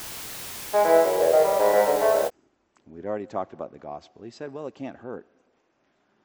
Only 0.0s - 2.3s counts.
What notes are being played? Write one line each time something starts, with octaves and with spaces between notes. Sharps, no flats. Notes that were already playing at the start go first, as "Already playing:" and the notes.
G#3
E3
F#2
E2
D#3
G3
G#2
G#2
D3
A3
C#2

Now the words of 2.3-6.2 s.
We'd already talked about the gospel. He said, Well, it can't hurt.